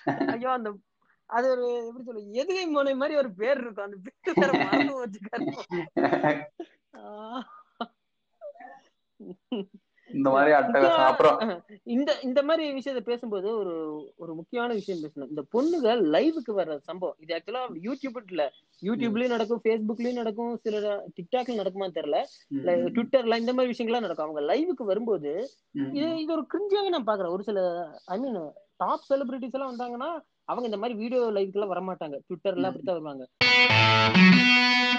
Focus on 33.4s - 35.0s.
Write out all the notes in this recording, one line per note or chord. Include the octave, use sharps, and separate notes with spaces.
B3
A2
F#3
B3